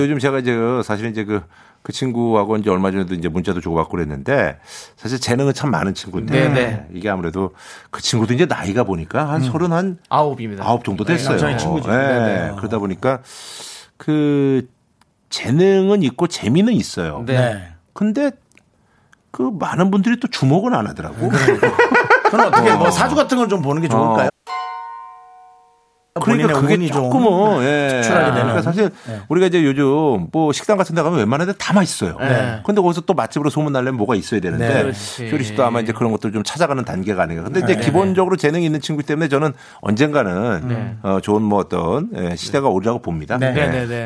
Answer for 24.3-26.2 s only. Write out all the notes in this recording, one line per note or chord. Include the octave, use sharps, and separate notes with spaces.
A#4 F#5 C6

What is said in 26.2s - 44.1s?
어, 그러니까 그게 조금은 예. 추출하게 되는. 그러니까 사실 우리가 이제 요즘 뭐 식당 같은 데 가면 웬만한 데 다 맛있어요. 네. 근데 거기서 또 맛집으로 소문 나려면 뭐가 있어야 되는데 네. 쇼리 씨도 아마 이제 그런 것들 좀 찾아가는 단계가 아닌가. 근데 이제 기본적으로 재능이 있는 친구 때문에 저는 언젠가는 어, 좋은 뭐 어떤 예, 시대가 오리라고 봅니다. 네. 네, 네, 네.